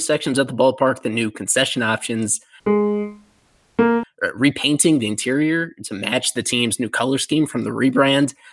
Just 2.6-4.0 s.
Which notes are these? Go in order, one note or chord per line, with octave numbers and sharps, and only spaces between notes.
G#3
A#3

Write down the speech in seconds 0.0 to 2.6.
sections at the ballpark, the new concession options,